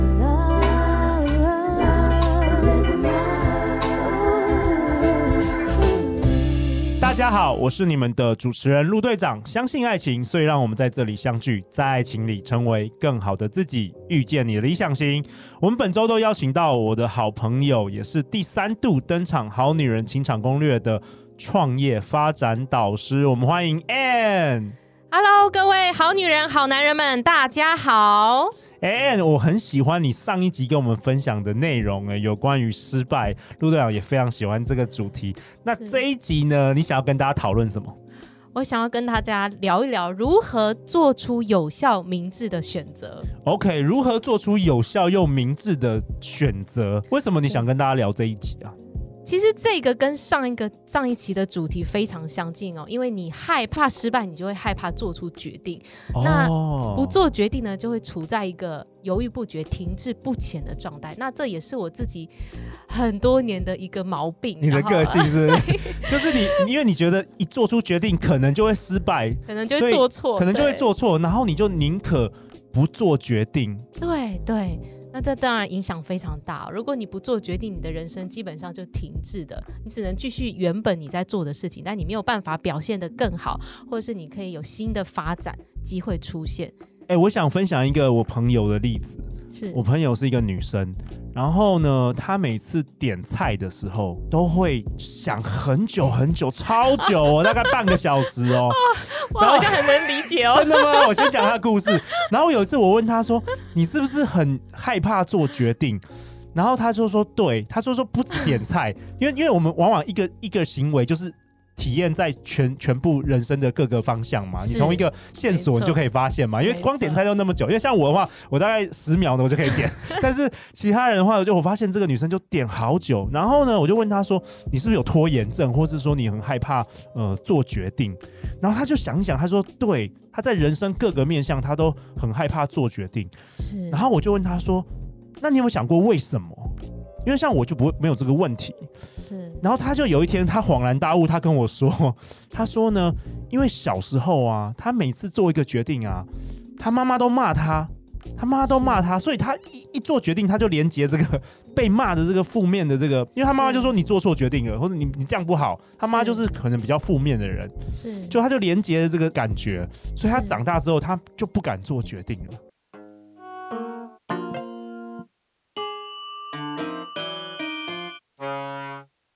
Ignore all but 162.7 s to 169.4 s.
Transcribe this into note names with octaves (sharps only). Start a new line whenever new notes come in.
G#2
F#4
A3 A#3
F3 A#3 D4 F4 F#4
C5 F5
G#4 D6 F#7
D3
F3 C4 D#4 A#4 E5
E3 F#3 D5 F#6 D#7 G7
D#4 D7
F3 F4
C#3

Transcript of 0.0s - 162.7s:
大家好，我是你们的主持人陆队长。相信爱情，所以让我们在这里相聚，在爱情里成为更好的自己，遇见你的理想型。我们本周都邀请到我的好朋友，也是第三度登场《好女人情场攻略》的创业发展导师。我们欢迎 Ann。Hello，各位好女人、好男人们，大家好。哎，我很喜欢你上一集跟我们分享的内容，哎，有关于失败，陆队长也非常喜欢这个主题。那这一集呢，你想要跟大家讨论什么？我想要跟大家聊一聊如何做出有效明智的选择。OK，如何做出有效又明智的选择？为什么你想跟大家聊这一集啊？其实这个跟上一个上一期的主题非常相近哦，因为你害怕失败，你就会害怕做出决定。哦、那不做决定呢，就会处在一个犹豫不决、停滞不前的状态。那这也是我自己很多年的一个毛病。你的个性是，就是你，因为你觉得一做出决定，可能就会失败，可能就会做错，可能就会做错，然后你就宁可不做决定。对对。那这当然影响非常大。如果你不做决定，你的人生基本上就停滞的，你只能继续原本你在做的事情，但你没有办法表现得更好，或者是你可以有新的发展机会出现。哎、欸，我想分享一个我朋友的例子。是我朋友是一个女生，然后呢，她每次点菜的时候都会想很久很久，超久哦，大概半个小时哦。我好像很能理解哦。真的吗？我先讲她的故事。然后有一次我问她说：“你是不是很害怕做决定？”然后她就说：“对。”她说：“说不止点菜，因为因为我们往往一个一个行为就是。”体验在全全部人生的各个方向嘛，你从一个线索你就可以发现嘛，因为光点菜都那么久，因为像我的话，我大概十秒呢我就可以点， 但是其他人的话，就我发现这个女生就点好久，然后呢，我就问她说，你是不是有拖延症，或是说你很害怕呃做决定？然后她就想一想，她说，对，她在人生各个面向她都很害怕做决定，是，然后我就问她说，那你有没有想过为什么？因为像我就不会没有这个问题，是。然后他就有一天他恍然大悟，他跟我说，他说呢，因为小时候啊，他每次做一个决定啊，他妈妈都骂他。他妈都骂他，所以他一一做决定，他就连接这个被骂的这个负面的这个，因为他妈妈就说你做错决定了，或者你你这样不好，他妈就是可能比较负面的人，是，就他就连接了这个感觉，所以他长大之后他就不敢做决定了。